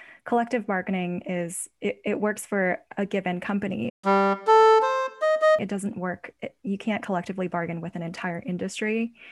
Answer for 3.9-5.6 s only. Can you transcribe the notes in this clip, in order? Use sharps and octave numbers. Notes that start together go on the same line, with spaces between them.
G3
A4
C5
D#5
D#5